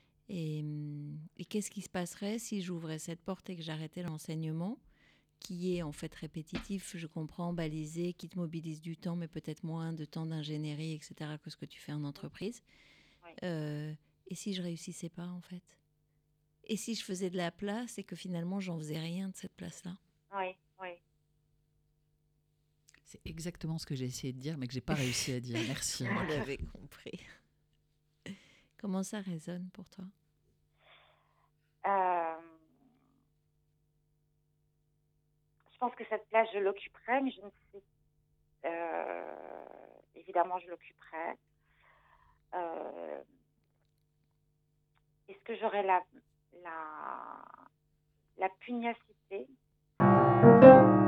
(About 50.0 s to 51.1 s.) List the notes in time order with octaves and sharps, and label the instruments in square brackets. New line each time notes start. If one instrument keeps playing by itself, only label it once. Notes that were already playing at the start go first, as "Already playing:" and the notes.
Already playing: [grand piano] C2 A#2 G3
A#2 G3
[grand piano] C2 [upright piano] A#3
[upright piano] C4
[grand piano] A#2 G#3 D#4